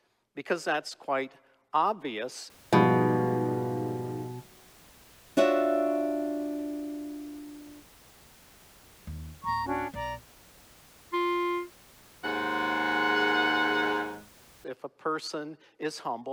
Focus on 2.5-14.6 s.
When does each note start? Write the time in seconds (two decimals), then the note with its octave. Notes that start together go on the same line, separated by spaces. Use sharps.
2.73 G#2 B2 F3 G3
5.37 D4 F4 F#4 C#5 E5
9.07 D#2
9.44 D1 A#3 A#5 C#6
9.65 C#4 D4 F#4
9.94 B1 D5 A#5
11.13 F4
12.24 D#2 G#2 G#3 F#5